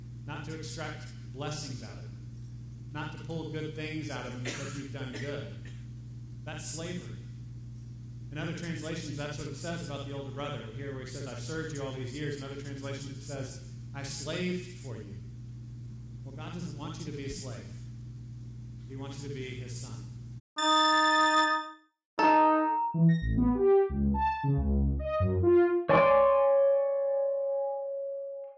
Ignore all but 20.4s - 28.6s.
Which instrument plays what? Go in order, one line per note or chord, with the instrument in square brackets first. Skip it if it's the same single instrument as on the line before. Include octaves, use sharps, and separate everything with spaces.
[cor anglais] D#4 [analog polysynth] A6
[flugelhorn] D#4 [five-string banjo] A4 [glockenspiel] A#5
[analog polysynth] E3
A#6
A1
B3
G4
C#2
A5
C#3
C#2
D#5
F#2
F4
[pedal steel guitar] C#5 D5 G#5 C6 D6